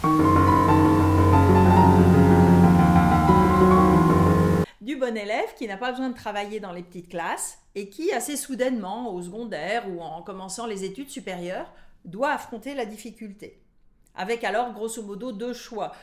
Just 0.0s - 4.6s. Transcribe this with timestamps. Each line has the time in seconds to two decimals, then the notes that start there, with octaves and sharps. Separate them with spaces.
0.04 D#3 C#6
0.19 F#1
0.24 C6
0.35 F#1
0.47 F#1 B5
0.68 D#3 A5
0.85 F#1
1.00 F#1
1.17 F#1
1.32 C#3 A5
1.49 F#3
1.55 A5
1.66 F2 A5
1.76 A#5
1.82 C#3
1.98 F2
2.14 C#3
2.30 F2
2.46 F2
2.63 D#2
2.79 D#2
2.95 D#2
3.11 D#2
3.28 F#3 B5
3.44 F#3
3.50 C6
3.61 F#3
3.71 C#6
3.77 D#3
3.92 E2 C6
4.09 F#1
4.26 F#1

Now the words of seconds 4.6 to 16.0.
du bon élève qui n'a pas besoin de travailler dans les petites classes et qui, assez soudainement, au secondaire ou en commençant les études supérieures, doit affronter la difficulté. Avec alors grosso modo deux choix.